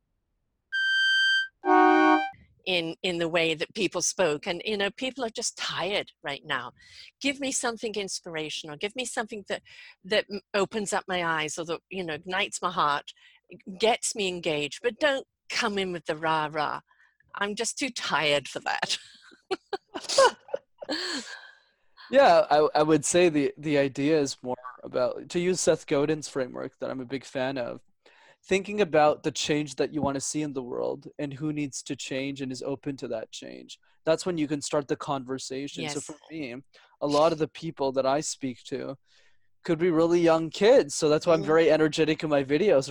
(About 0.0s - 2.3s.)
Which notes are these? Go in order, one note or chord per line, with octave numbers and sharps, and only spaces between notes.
G6
D#4 F#4 G5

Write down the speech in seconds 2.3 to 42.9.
in in the way that people spoke, and you know, people are just tired right now. Give me something inspirational. Give me something that that opens up my eyes, or that you know, ignites my heart, gets me engaged. But don't come in with the rah rah. I'm just too tired for that. Yeah, I, I would say the, the idea is more about, to use Seth Godin's framework that I'm a big fan of, thinking about the change that you want to see in the world and who needs to change and is open to that change. That's when you can start the conversation. Yes. So for me, a lot of the people that I speak to could be really young kids. So that's why I'm mm-hmm. very energetic in my videos.